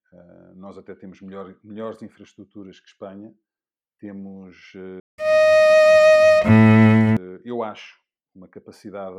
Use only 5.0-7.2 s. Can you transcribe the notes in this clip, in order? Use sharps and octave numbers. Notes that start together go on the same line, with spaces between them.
D#5
A2